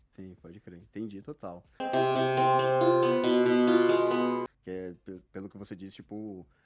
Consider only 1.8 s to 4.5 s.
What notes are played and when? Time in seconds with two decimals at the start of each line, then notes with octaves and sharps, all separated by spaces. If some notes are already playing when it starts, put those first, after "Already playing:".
Already playing: G#3 C4
1.93 C3
2.16 C3
2.37 C4
2.59 C4
2.81 F4
3.03 B3
3.24 B2
3.46 B2
3.67 F4
3.89 G#3
4.11 B3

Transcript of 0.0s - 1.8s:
Sim, pode crer. Entendi, total.